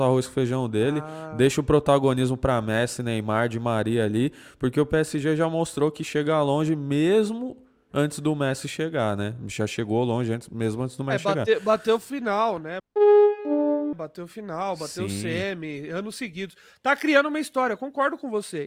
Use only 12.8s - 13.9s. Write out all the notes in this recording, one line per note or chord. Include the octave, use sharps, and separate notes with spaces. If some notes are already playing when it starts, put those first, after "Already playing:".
G#4
D4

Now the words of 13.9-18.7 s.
Bateu final, bateu Sim. semi, anos seguidos. Tá criando uma história, concordo com você.